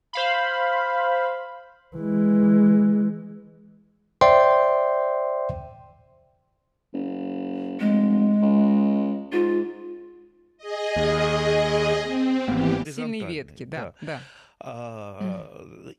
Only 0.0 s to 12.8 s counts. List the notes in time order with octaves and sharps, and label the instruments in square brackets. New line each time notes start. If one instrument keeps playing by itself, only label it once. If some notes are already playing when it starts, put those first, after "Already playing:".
[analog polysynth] C5 F5 B5
[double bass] E3 G#3
[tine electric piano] C5 D5 E5 G5 C6
[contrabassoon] F#1
[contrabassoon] F1 [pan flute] G#3
[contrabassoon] C#2
[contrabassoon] G#2 [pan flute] F4
[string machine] G#4 D#5
[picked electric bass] D#2
[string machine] C4
[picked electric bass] G#1 A#3 B3 [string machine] E3 G4